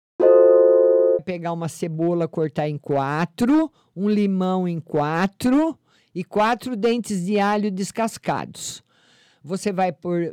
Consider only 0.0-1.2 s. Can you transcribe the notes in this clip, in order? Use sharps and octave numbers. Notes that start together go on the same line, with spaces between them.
F4 F#4 A4 C5 D#5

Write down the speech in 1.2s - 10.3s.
pegar uma cebola, cortar em quatro, um limão em quatro e quatro dentes de alho descascados. Você vai pôr